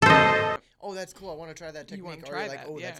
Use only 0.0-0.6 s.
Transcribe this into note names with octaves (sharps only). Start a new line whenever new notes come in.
A4 C5 D#5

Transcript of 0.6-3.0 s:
like, "Oh, that's cool. I want to try that You wanna technique." or try you're like, that, "Oh, that's